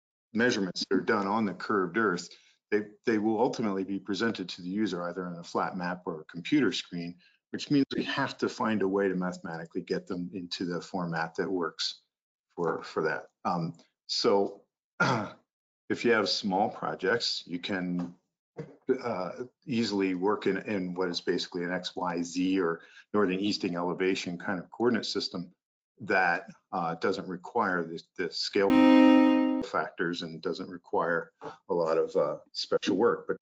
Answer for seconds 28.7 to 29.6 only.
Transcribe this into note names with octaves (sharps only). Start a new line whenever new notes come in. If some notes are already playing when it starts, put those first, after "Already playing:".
Already playing: C4 D#4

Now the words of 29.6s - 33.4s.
factors and doesn't require a lot of uh, special work. But